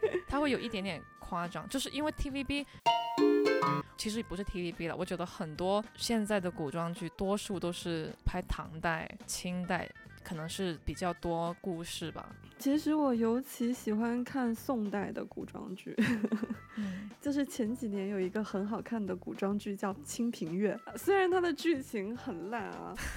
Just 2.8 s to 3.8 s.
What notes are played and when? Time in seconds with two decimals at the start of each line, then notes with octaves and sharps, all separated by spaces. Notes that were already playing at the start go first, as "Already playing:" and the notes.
2.86 F5 A#5 F7 F#7
3.18 D4 F4 G#4
3.45 F4 A4 C5
3.62 D3 F3 B5 C#6 D#6